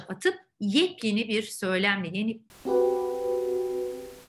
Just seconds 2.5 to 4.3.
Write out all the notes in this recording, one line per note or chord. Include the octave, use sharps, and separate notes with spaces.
C4 F#4 G4 B4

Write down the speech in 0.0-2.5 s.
atıp yepyeni bir söylemle, yeni